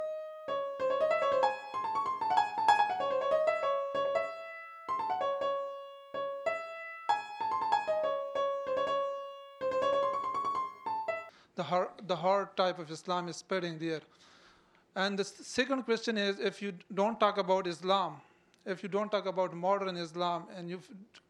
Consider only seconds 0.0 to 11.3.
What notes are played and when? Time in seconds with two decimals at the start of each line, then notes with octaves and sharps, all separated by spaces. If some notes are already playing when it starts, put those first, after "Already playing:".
Already playing: D#5
0.48 C#5
0.80 C5
0.90 C#5
1.01 D#5
1.11 E5
1.22 C#5
1.32 C5
1.43 G#5
1.74 C6
1.84 A5
1.95 C#6
2.06 C6
2.21 A5
2.30 F#5
2.37 G#5
2.58 A5
2.68 G#5
2.79 G#5
2.90 F#5
3.00 C#5
3.11 C5
3.21 C#5
3.31 D#5
3.47 E5
3.63 C#5
3.95 C#5
4.05 C#5
4.15 E5
4.89 C6
4.99 A5
5.10 F#5
5.21 C#5
5.41 C#5
6.14 C#5
6.46 E5
7.09 G#5
7.41 A5
7.51 C6
7.61 A5
7.72 G#5
7.87 D#5
8.03 C#5
8.35 C#5
8.67 C5
8.77 C#5
8.87 C#5
9.61 C5
9.71 C5
9.82 C#5
9.93 C#5
10.03 C6
10.13 C#6
10.24 C6
10.34 C#6
10.45 C#6
10.55 C6
10.86 A5
11.08 E5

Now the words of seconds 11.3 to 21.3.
the hard, the hard type of Islam is spreading there. And the second question is if you don't talk about Islam, if you don't talk about modern Islam and you